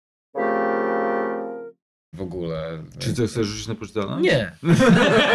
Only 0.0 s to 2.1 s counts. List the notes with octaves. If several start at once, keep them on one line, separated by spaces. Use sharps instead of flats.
C#3 F3 A3 C4 G4 A#4